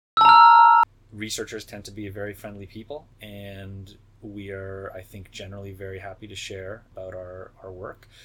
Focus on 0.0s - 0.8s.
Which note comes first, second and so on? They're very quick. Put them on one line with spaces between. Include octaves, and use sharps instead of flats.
E6 A5 A#5 F6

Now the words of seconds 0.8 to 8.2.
researchers tend to be very friendly people, and we are, I think, generally very happy to share about our, our work.